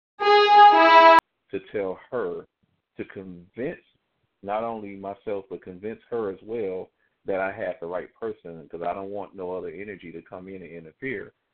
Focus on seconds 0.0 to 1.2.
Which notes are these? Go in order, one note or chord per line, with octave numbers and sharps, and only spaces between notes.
G#4
E4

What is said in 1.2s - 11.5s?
to tell her to convince not only myself but convince her as well that I had the right person because I don't want no other energy to come in and interfere.